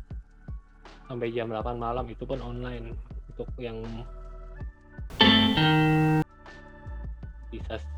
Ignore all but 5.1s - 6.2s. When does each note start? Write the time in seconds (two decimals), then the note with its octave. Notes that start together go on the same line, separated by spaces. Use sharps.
5.21 G2 A3 C4 A4
5.57 D#3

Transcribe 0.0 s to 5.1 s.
sampai jam 8 malam. Itu pun online untuk yang